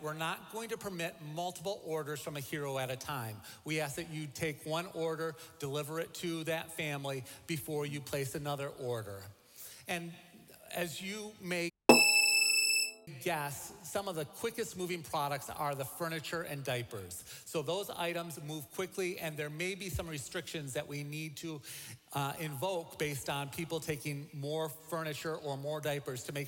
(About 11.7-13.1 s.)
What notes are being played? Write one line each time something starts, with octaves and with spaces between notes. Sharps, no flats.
E6 E7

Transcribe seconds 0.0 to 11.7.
we're not going to permit multiple orders from a hero at a time. We ask that you take one order, deliver it to that family before you place another order. And as you may